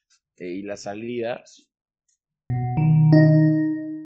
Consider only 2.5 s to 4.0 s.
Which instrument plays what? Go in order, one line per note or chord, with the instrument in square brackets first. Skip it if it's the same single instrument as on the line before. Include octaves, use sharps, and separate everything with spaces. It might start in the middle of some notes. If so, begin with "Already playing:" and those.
Already playing: [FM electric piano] B2
D#3
D#4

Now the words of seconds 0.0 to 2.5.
eh, y las salidas,